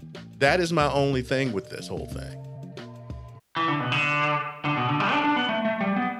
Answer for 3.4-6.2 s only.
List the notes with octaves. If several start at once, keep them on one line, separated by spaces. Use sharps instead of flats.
E3
D3
B2
D3
D3
B2
D3
G3
D4
D4
B3
A3
A3
G3
B3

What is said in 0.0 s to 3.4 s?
that is my only thing with this whole thing.